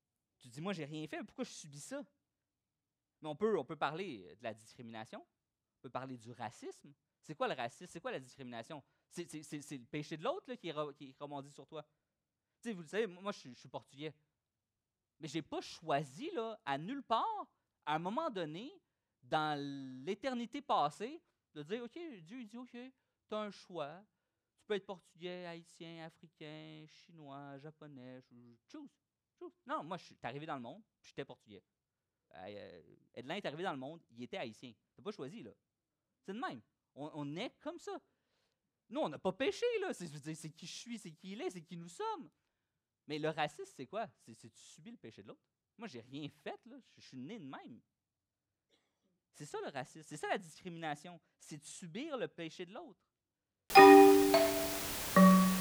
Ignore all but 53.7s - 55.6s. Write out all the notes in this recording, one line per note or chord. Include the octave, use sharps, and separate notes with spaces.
D4 G4 G5
E5
F#3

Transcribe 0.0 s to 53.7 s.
Tu dis, moi, j'ai rien fait, pourquoi je subis ça? Mais on peut, on peut parler de la discrimination, on peut parler du racisme. C'est quoi le racisme? C'est quoi la discrimination? C'est le péché de l'autre qui, qui rebondit sur toi. sais, vous le savez, moi, je, suis portugais. Mais je n'ai pas choisi, là, à nulle part, à un moment donné, dans l'éternité passée, de dire, OK, Dieu dit, OK, tu as un choix. Tu peux être portugais, haïtien, africain, chinois, japonais, choose. Non, moi, je suis arrivé dans le monde, puis j'étais portugais. Euh, Edlin est arrivé dans le monde, il était haïtien. Tu n'as pas choisi, là. C'est de même. On, on est comme ça. Nous, on n'a pas péché, là. C'est qui je suis, c'est qui il est, c'est qui nous sommes. Mais le racisme, c'est quoi? C'est tu subis le péché de l'autre. Moi, j'ai rien fait, là. Je suis né de même. C'est ça le racisme. C'est ça la discrimination. C'est de subir le péché de l'autre.